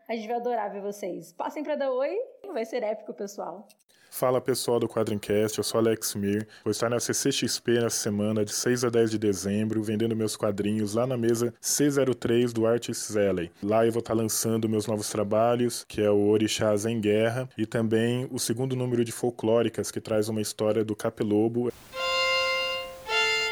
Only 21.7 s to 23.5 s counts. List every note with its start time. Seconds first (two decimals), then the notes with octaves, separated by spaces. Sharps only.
21.94 C5 F5
23.07 A4 F5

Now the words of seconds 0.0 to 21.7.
A gente vai adorar ver vocês. Passem para dar oi, vai ser épico, pessoal. Fala pessoal do Quadrincast, eu sou Alex Mir. Vou estar na CCXP nessa semana, de 6 a 10 de dezembro, vendendo meus quadrinhos lá na mesa C03 do Artists Alley. Lá eu vou estar lançando meus novos trabalhos, que é o Orixás em Guerra, e também o segundo número de Folclóricas, que traz uma história do Capelobo,